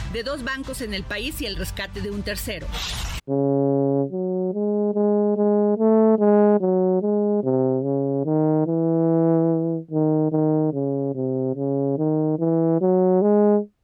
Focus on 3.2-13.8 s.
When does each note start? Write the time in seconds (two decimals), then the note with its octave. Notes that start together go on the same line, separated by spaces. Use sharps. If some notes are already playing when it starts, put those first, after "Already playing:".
3.29 C#3
4.11 F#3
4.53 G#3
4.95 G#3
5.37 G#3
5.78 A3
6.19 G#3
6.60 F#3
7.02 G#3
7.43 C3
7.84 C#3
8.25 D#3
8.67 E3
9.91 D#3
10.32 D#3
10.73 C#3
11.15 C3
11.56 C#3
11.98 D#3
12.39 E3
12.81 F#3
13.22 G#3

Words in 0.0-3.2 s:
de dos bancos en el país y el rescate de un tercero.